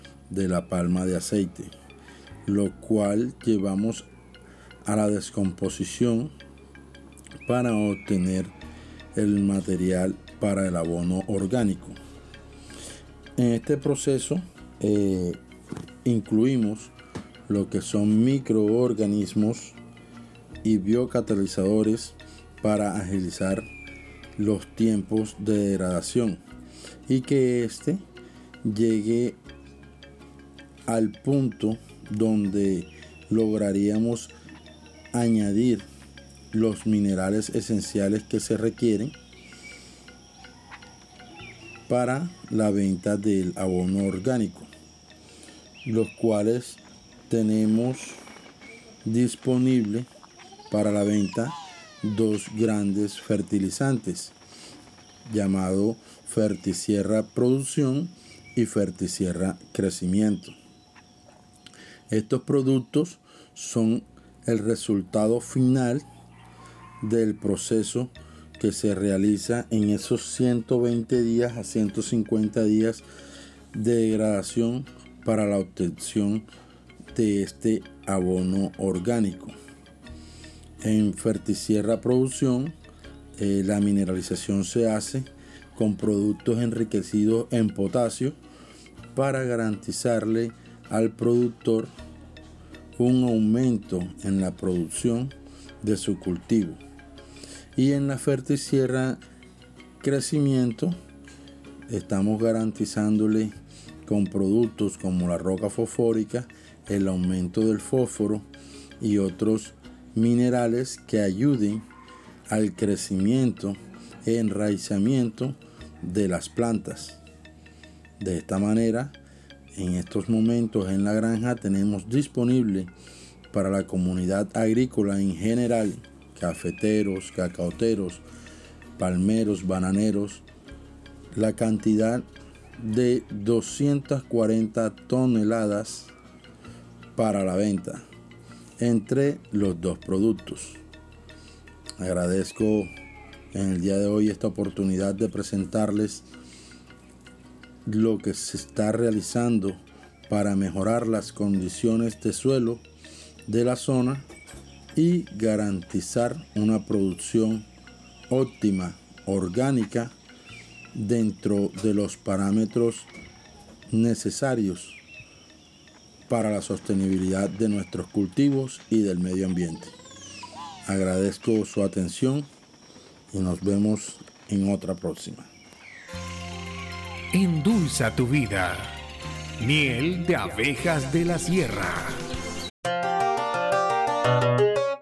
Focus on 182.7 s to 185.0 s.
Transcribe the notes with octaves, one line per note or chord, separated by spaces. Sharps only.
F3
G4
A#3
D4
F3
G4
A#3
D4
B2
B2
G#3
C#4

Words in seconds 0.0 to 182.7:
de la palma de aceite, lo cual llevamos a la descomposición para obtener el material para el abono orgánico. En este proceso eh, incluimos lo que son microorganismos y biocatalizadores para agilizar los tiempos de degradación y que éste llegue al punto donde lograríamos añadir los minerales esenciales que se requieren para la venta del abono orgánico. los cuales tenemos disponible para la venta dos grandes fertilizantes llamado Fertisierra Producción y Fertisierra Crecimiento. Estos productos son el resultado final del proceso que se realiza en esos 120 días a 150 días de degradación para la obtención de este abono orgánico. En Fertisierra Producción, eh, la mineralización se hace con productos enriquecidos en potasio para garantizarle al productor un aumento en la producción de su cultivo. Y en la Fertisierra Crecimiento estamos garantizándole con productos como la roca fosfórica el aumento del fósforo y otros minerales que ayuden al crecimiento e enraizamiento de las plantas. De esta manera, en estos momentos en la granja tenemos disponible para la comunidad agrícola en general, cafeteros, cacaoteros, palmeros, bananeros, la cantidad de 240 toneladas para la venta entre los dos productos. Agradezco en el día de hoy esta oportunidad de presentarles lo que se está realizando para mejorar las condiciones de suelo de la zona y garantizar una producción óptima, orgánica, dentro de los parámetros necesarios para la sostenibilidad de nuestros cultivos y del medio ambiente. Agradezco su atención y nos vemos en otra próxima. Endulza tu vida. Miel de abejas de la sierra.